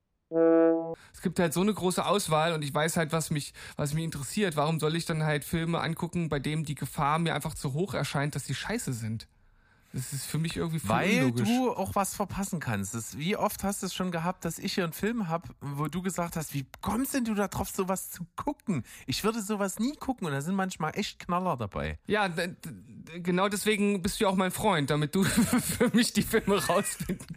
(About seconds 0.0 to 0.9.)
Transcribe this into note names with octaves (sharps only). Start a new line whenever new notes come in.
E3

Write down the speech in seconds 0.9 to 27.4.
es gibt halt so eine große Auswahl und ich weiß halt, was mich, was mich interessiert. Warum soll ich dann halt Filme angucken, bei denen die Gefahr mir einfach zu hoch erscheint, dass die scheiße sind? Das ist für mich irgendwie voll Weil unlogisch. du auch was verpassen kannst. Das, wie oft hast du es schon gehabt, dass ich hier einen Film hab, wo du gesagt hast, wie kommst denn du da drauf, sowas zu gucken? Ich würde sowas nie gucken und da sind manchmal echt Knaller dabei. Ja, genau deswegen bist du ja auch mein Freund, damit du für mich die Filme rausfinden